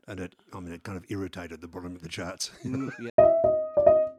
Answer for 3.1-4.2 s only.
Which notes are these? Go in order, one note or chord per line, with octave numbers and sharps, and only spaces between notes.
D#5
E5
D#5
D5
D#5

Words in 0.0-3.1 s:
And it, I mean, it kind of irritated the bottom of the charts Mm, yeah,